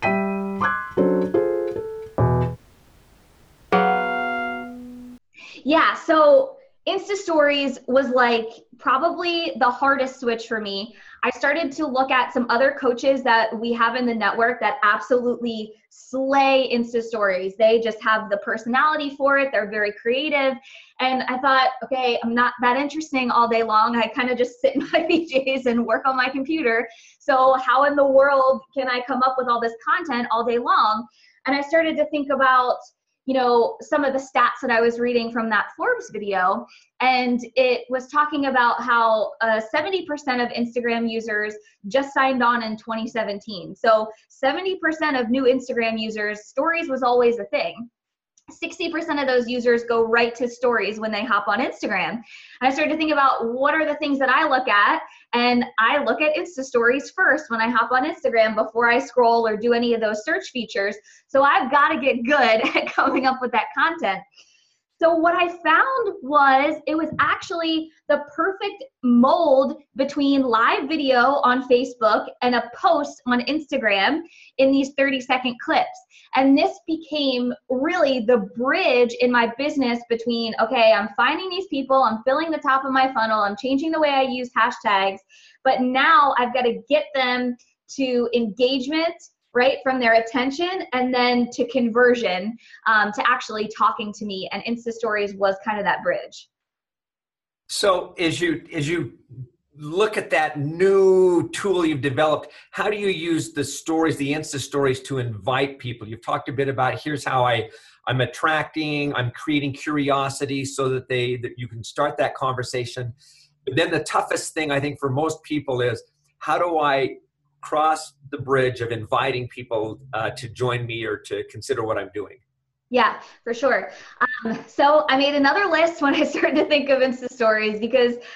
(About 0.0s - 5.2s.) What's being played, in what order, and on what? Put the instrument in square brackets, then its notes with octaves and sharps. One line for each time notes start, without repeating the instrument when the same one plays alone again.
[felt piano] G3 E5 G5 B6 D#7
C6 D6 E6 F#6 G#6
F#3 C#4 D4 A4 C5
F4 G#4 A4 C5
A4
E2 B2
[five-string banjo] F#3 [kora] B3 [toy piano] G#4 [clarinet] F5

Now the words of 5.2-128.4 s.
Yeah, so Insta stories was like probably the hardest switch for me. I started to look at some other coaches that we have in the network that absolutely slay Insta stories. They just have the personality for it, they're very creative. And I thought, okay, I'm not that interesting all day long. I kind of just sit in my PJs and work on my computer. So, how in the world can I come up with all this content all day long? And I started to think about, you know, some of the stats that I was reading from that Forbes video. And it was talking about how uh, 70% of Instagram users just signed on in 2017. So 70% of new Instagram users, stories was always a thing. 60% of those users go right to stories when they hop on Instagram. And I started to think about what are the things that I look at. And I look at Insta stories first when I hop on Instagram before I scroll or do any of those search features. So I've got to get good at coming up with that content. So what I found was it was actually the perfect mold between live video on Facebook and a post on Instagram in these 30 second clips. And this became really the bridge in my business between, okay, I'm finding these people, I'm filling the top of my funnel, I'm changing the way I use hashtags, but now I've got to get them to engagement right from their attention and then to conversion um, to actually talking to me and insta stories was kind of that bridge. So as you as you look at that new tool you've developed how do you use the stories the insta stories to invite people? You've talked a bit about here's how i i'm attracting i'm creating curiosity so that they that you can start that conversation. But then the toughest thing i think for most people is how do i cross the bridge of inviting people uh, to join me or to consider what i'm doing yeah, for sure. Um, so I made another list when I started to think of Insta stories because